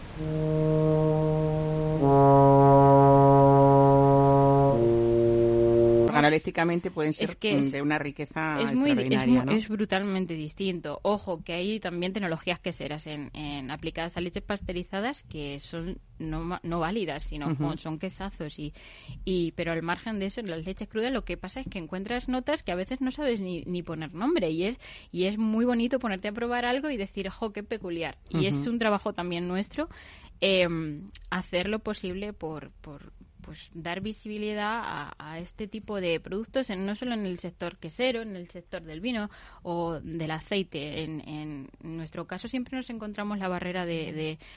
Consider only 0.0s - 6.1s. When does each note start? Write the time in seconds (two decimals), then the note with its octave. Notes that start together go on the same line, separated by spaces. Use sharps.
0.18 D#3
2.00 C#3
4.72 A#2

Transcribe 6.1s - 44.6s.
Organolépticamente pueden ser de una riqueza es extraordinaria, es, es, brutalmente distinto. Ojo, que hay también tecnologías queseras en, en aplicadas a leches pasteurizadas que son no, no válidas, sino son quesazos. Y, y, pero al margen de eso, en las leches crudas lo que pasa es que encuentras notas que a veces no sabes ni, ni poner nombre. Y es, y es muy bonito ponerte a probar algo y decir, ojo, qué peculiar. Y es un trabajo también nuestro eh, hacer lo posible por, por pues dar visibilidad a, a, este tipo de productos, en, no solo en el sector quesero, en el sector del vino o del aceite. En, en nuestro caso siempre nos encontramos la barrera de, de